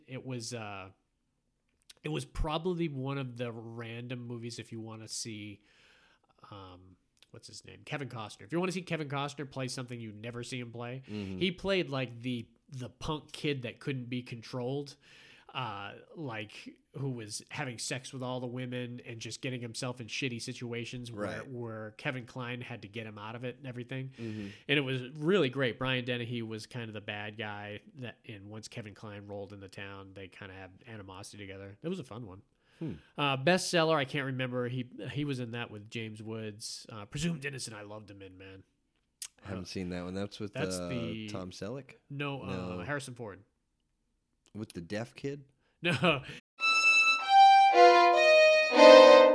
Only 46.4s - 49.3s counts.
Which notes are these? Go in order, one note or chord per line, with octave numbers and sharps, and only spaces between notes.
E6
G5
F4 B4
D#5
B3 D4 D#4 C5 D#5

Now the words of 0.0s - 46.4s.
It was uh it was probably one of the random movies if you want to see um what's his name? Kevin Costner. If you want to see Kevin Costner play something you never see him play, Mm-hmm. he played like the the punk kid that couldn't be controlled. Uh, like who was having sex with all the women and just getting himself in shitty situations where, Right. where Kevin Kline had to get him out of it and everything. Mm-hmm. And it was really great. Brian Dennehy was kind of the bad guy that, and once Kevin Kline rolled into town, they kind of had animosity together. It was a fun one. Hmm. Uh, bestseller, I can't remember. He he was in that with James Woods. Uh, Presumed Innocent, I loved him in man. Haven't seen that one that's with That's uh, the- tom selleck No, No. Uh, Harrison Ford. with the deaf kid No,